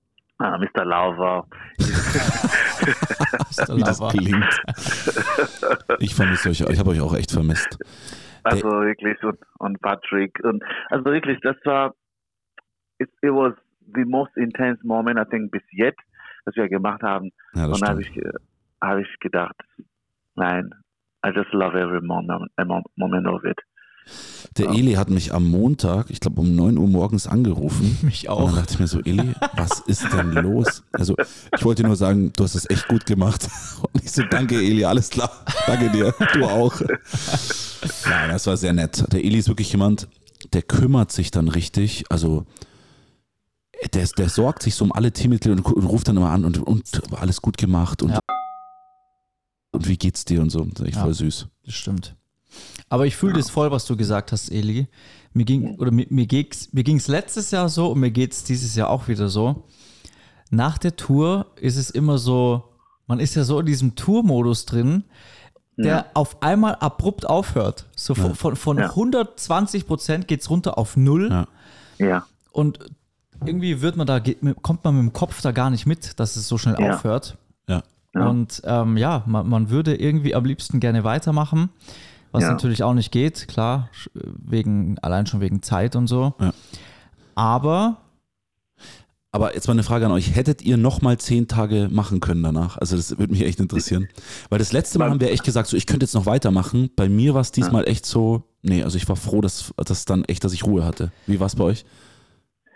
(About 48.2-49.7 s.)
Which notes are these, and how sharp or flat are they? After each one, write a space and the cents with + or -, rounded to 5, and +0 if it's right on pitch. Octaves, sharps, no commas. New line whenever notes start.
F#5 +25 D#6 +0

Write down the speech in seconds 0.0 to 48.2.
uh, Mr. Lover. Mr. Wie das klingt. Ich vermisse euch, ich habe euch auch echt vermisst. Also wirklich und, und Patrick und also wirklich, das war it, it was the most intense moment I think bis jetzt, das wir gemacht haben. Ja, und da habe ich, äh, habe ich gedacht, nein, I just love every moment, a mo- moment of it. Der Eli hat mich am Montag, ich glaube um 9 Uhr morgens angerufen. Mich Und dann auch. dachte ich mir so, Eli, was ist denn los? Also ich wollte nur sagen, du hast es echt gut gemacht. Und ich so, danke Eli, alles klar. Danke dir, du auch. Nein, das war sehr nett. Der Eli ist wirklich jemand, der kümmert sich dann richtig. Also der, der sorgt sich so um alle Teammitglieder und, und ruft dann immer an und, und alles gut gemacht und, Ja.